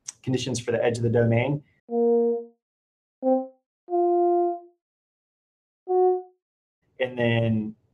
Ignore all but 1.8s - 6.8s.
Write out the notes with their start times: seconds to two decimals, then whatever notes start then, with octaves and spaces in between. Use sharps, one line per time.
1.91 A#3
3.24 C4
3.91 F4
5.89 F#4